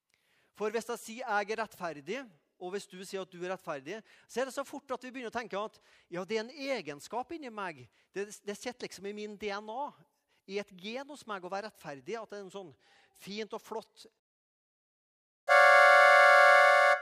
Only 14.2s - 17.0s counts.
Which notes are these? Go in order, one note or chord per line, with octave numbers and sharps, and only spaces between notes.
C#5 D5 F5 F#5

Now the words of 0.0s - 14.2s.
For hvis jeg sier 'jeg er rettferdig', og hvis du sier at du er rettferdig, så er det så fort at vi begynner å tenke at ja, det er en egenskap inni meg. Det, det sitter liksom i min DNA, i et gen hos meg, å være rettferdig. At det er en sånn fint og flott